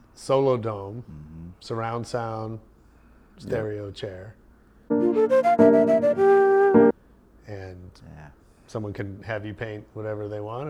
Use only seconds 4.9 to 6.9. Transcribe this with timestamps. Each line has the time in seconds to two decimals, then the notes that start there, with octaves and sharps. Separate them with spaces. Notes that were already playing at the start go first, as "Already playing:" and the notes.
Already playing: A#3 D4
5.01 F4
5.15 A4
5.30 C5
5.44 F5
5.59 A#3 D4 E5
5.73 E5
5.87 E5
6.02 D5
6.16 G4
6.74 A#3 D4